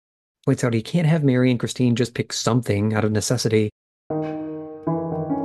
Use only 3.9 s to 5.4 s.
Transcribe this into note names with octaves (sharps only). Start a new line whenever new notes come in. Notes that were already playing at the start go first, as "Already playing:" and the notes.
D#3 D#4
E3 E4
D#3 D#4
C#4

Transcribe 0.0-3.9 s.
points out he can't have Meri and Christine just pick something out of necessity